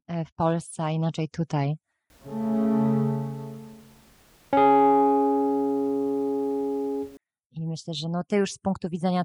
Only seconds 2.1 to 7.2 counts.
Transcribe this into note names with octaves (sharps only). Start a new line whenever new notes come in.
C#3 A3
C#4 G#4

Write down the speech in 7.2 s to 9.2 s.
I myślę, że no ty już z punktu widzenia